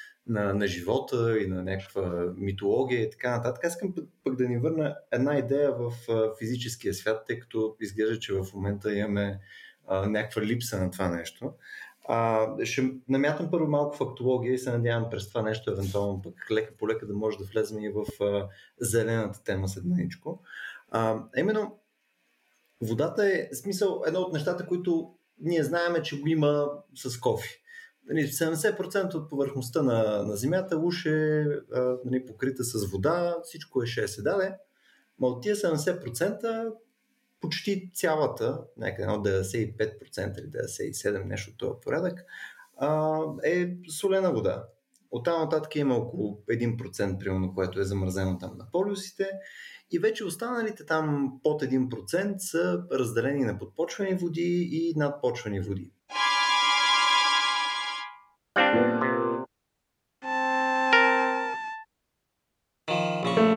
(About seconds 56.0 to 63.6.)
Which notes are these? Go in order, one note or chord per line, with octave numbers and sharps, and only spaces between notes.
G#5 B5 C6 D6 F6 G#6
G3 C4 D4 F5 G5 F#6
A#2 A#3 B3
C3
C4 A5
A#4
D#3 F3
A#1 C#3 C#6
A3